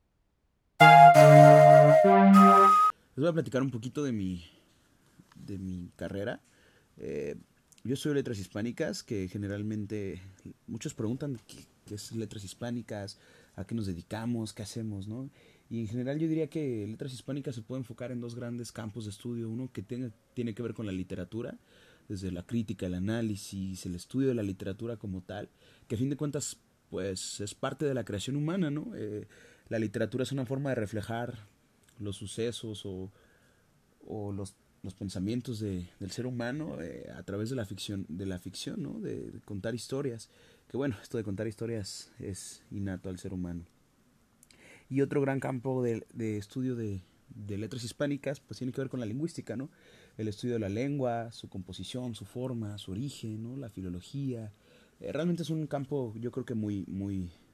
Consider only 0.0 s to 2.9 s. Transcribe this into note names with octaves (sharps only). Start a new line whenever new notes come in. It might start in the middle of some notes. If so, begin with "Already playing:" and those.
D#3 F5 G#5
D3 D#5
G3
D#6